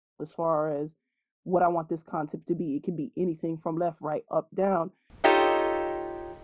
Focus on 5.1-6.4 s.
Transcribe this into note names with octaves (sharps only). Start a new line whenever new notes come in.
D#4 F4 G4 A4 C#5 D#5